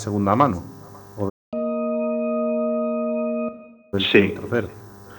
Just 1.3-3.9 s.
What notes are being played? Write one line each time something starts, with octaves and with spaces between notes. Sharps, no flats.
A#3 D#5